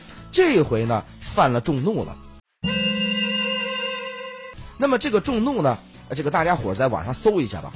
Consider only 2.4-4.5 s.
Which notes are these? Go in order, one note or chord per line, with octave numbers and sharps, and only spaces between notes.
F#3 G#3 B4 C5 F7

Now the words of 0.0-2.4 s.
这回呢犯了众怒了。